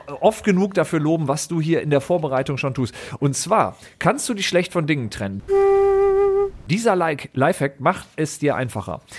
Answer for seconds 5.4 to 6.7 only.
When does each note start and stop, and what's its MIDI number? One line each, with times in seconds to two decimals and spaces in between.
5.49 6.43 67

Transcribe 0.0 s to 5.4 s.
oft genug dafür loben, was du hier in der Vorbereitung schon tust. Und zwar kannst du dich schlecht von Dingen trennen.